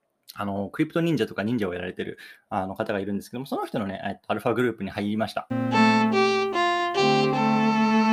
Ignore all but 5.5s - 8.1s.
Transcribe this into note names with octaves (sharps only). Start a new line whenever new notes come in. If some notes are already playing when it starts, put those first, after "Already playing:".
Already playing: A#2 C4
A3 A4
G4
F4
D3 A3 C4 G4
A3 A4